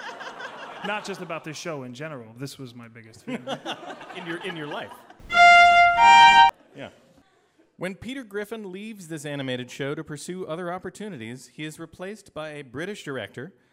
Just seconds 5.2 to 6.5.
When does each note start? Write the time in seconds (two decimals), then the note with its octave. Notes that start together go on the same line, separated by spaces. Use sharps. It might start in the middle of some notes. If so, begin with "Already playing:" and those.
5.32 F5
5.98 G5 A#5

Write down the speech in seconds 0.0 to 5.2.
Not just about this show in general. This was my biggest fear. in your in your life.